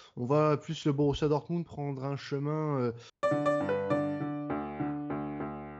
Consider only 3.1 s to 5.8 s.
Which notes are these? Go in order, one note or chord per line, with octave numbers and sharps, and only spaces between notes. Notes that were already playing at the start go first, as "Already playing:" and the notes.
D5
D3
D5
G2
B4
D3 D5
D3
D2
D3
D2
D2